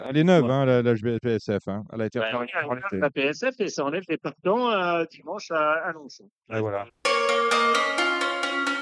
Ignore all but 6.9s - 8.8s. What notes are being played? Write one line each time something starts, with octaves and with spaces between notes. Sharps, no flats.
A#3 C#5
A#3
A#3 D#5
C#4
F4
C#4
C#4
C#4